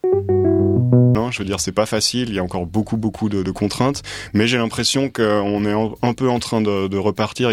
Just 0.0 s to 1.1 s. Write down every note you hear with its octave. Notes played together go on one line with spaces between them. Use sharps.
F#4
G2 G4
G2 F#4
G2 E4
G2
B2
B2